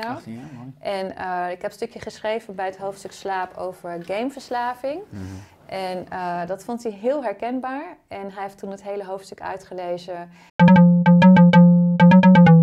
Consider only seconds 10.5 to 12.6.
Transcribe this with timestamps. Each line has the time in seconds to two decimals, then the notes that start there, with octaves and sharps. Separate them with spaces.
10.59 F3
10.68 F#3
10.76 F3
11.06 F3
11.22 F#3
11.36 F3
11.53 F3
12.00 F3
12.11 F#3
12.23 F#3
12.35 F3
12.46 E3